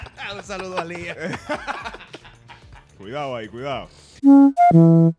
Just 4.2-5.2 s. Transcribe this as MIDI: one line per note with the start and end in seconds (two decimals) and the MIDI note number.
4.24 4.46 61
4.58 4.70 77
4.73 5.08 52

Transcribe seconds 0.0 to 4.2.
un saludo a Lía. Cuidado ahí, cuidado.